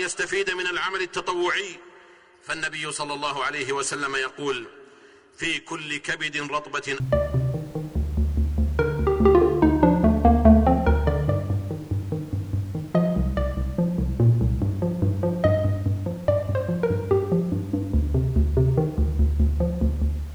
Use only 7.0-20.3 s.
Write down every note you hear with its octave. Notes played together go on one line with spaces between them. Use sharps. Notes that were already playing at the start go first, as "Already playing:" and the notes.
Already playing: C3
D2 D5
C3
D#3
D#3
D2
D2
D2
D2
D3 A#4
D2
G4
D2
G4
F4
D3
D2 D#4
F3 D4
D2 A3
D2 A#3
D2 A3
F3 C4
D2 A#4
D3 D5
G2 D5
G2
D#3
G2
D#3
G2
G2
D#3
F3 D#5
C2
C2 D5
C2
F3
C2
A#2
C2
G2
F3
G2
F3
G2 D#5
G2
G2
F3
G2 D5
G2
C5
F3
A#4
G2
G2 G4
F3
G2
G2
D2
C3
D2
C3
D#3
D2
D2
D2
F3
D2
D2